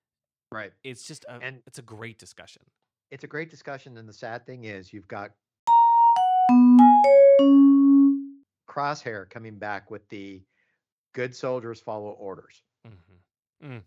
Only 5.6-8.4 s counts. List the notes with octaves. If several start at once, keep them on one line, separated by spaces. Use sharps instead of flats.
A#5
F#5
B3
G#5
C#5
C#4